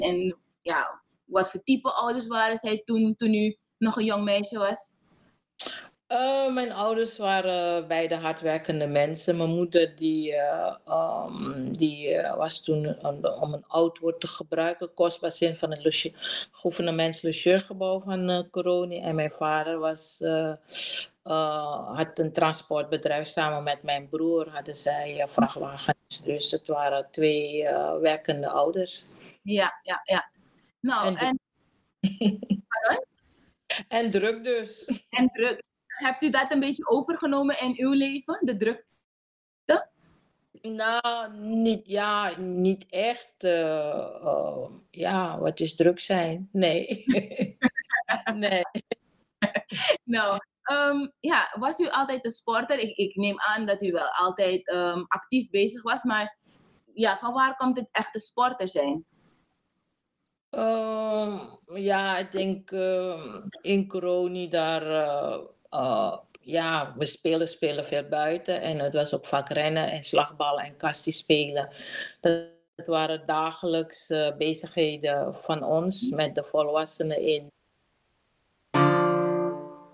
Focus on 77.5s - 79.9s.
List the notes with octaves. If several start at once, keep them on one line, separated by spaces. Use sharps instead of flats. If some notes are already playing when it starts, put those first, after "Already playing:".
D3 F3 D4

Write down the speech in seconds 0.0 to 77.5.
en ja, wat voor type ouders waren zij toen, toen u nog een jong meisje was? Eh, mijn ouders waren beide hardwerkende mensen. Mijn moeder die, eh, ehm, die eh, was toen om, een oud woord te gebruiken, kostbazin van het loge- gouvernements-logeurgebouw van eh Coroni. En mijn vader was, had een transportbedrijf samen met mijn broer. Hadden zij vrachtwagens. Dus het waren twee werkende ouders. Ja, ja, ja. Nou, En en, En druk dus. en druk. Hebt u dat een beetje overgenomen in uw leven, de druk? Nou, niet, ja, niet echt. eh, eh, ja, wat is druk zijn? Nee. nee. Nou, ehm, ja, was u altijd een sporter? Ik, ik neem aan dat u wel altijd ehm, actief bezig was, maar ja, van waar komt het echte sporter zijn? Ehm, ja, ik denk in corona daar, eh, eh, ja, we spelen, spelen veel buiten. En het was ook vaak rennen en slagballen en kastie spelen. Dat, waren dagelijks eh, bezigheden van ons met de volwassenen in